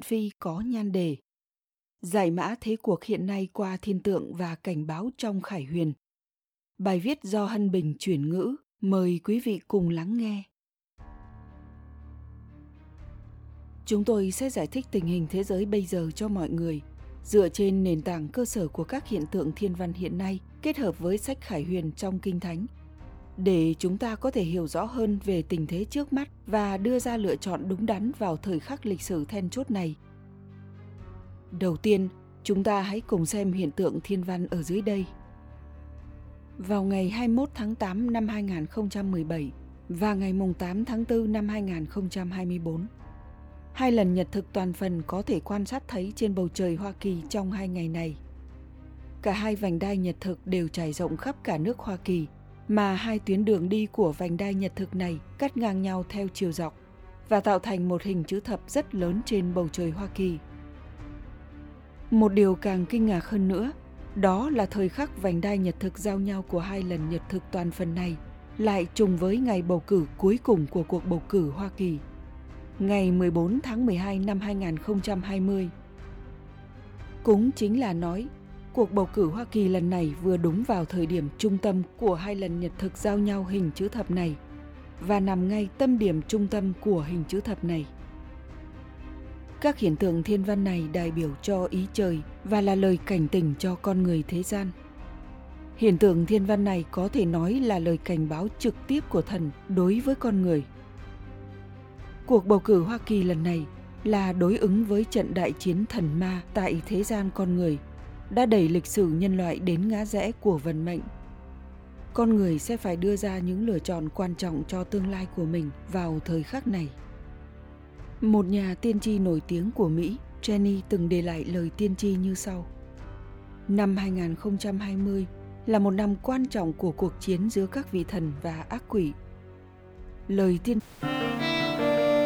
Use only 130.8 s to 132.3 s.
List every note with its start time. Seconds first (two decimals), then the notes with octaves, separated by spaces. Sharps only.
131.02 D3 C4
131.21 A#3
131.40 D3 E4
131.60 D3
131.79 A#3 D4
131.97 A#3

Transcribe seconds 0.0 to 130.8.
Phi có nhan đề Giải mã thế cuộc hiện nay qua thiên tượng và cảnh báo trong khải huyền. Bài viết do Hân Bình chuyển ngữ, mời quý vị cùng lắng nghe. Chúng tôi sẽ giải thích tình hình thế giới bây giờ cho mọi người– dựa trên nền tảng cơ sở của các hiện tượng thiên văn hiện nay kết hợp với sách Khải Huyền trong Kinh Thánh để chúng ta có thể hiểu rõ hơn về tình thế trước mắt và đưa ra lựa chọn đúng đắn vào thời khắc lịch sử then chốt này. Đầu tiên, chúng ta hãy cùng xem hiện tượng thiên văn ở dưới đây. Vào ngày 21 tháng 8 năm 2017 và ngày 8 tháng 4 năm 2024, Hai lần nhật thực toàn phần có thể quan sát thấy trên bầu trời Hoa Kỳ trong hai ngày này. Cả hai vành đai nhật thực đều trải rộng khắp cả nước Hoa Kỳ, mà hai tuyến đường đi của vành đai nhật thực này cắt ngang nhau theo chiều dọc và tạo thành một hình chữ thập rất lớn trên bầu trời Hoa Kỳ. Một điều càng kinh ngạc hơn nữa, đó là thời khắc vành đai nhật thực giao nhau của hai lần nhật thực toàn phần này lại trùng với ngày bầu cử cuối cùng của cuộc bầu cử Hoa Kỳ ngày 14 tháng 12 năm 2020. Cũng chính là nói, cuộc bầu cử Hoa Kỳ lần này vừa đúng vào thời điểm trung tâm của hai lần nhật thực giao nhau hình chữ thập này và nằm ngay tâm điểm trung tâm của hình chữ thập này. Các hiện tượng thiên văn này đại biểu cho ý trời và là lời cảnh tỉnh cho con người thế gian. Hiện tượng thiên văn này có thể nói là lời cảnh báo trực tiếp của thần đối với con người– Cuộc bầu cử Hoa Kỳ lần này là đối ứng với trận đại chiến thần ma tại thế gian con người, đã đẩy lịch sử nhân loại đến ngã rẽ của vận mệnh. Con người sẽ phải đưa ra những lựa chọn quan trọng cho tương lai của mình vào thời khắc này. Một nhà tiên tri nổi tiếng của Mỹ, Jenny từng để lại lời tiên tri như sau. Năm 2020 là một năm quan trọng của cuộc chiến giữa các vị thần và ác quỷ. Lời tiên